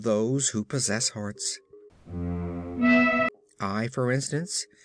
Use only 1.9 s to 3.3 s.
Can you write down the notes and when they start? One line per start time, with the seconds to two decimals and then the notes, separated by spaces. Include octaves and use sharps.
2.10 F2
2.80 B3 E5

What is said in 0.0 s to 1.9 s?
those who possess hearts.